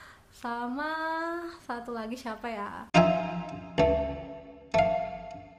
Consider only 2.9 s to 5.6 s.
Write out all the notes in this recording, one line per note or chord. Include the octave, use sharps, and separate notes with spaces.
D#4 F4 A#4 C5 E5 G#5
C#2 A3
A3 F5